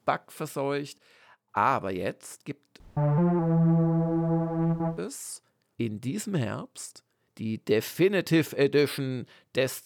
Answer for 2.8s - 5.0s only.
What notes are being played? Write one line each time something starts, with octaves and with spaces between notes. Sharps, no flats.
D3
F3
E3
E3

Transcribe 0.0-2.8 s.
bugverseucht. Aber jetzt gibt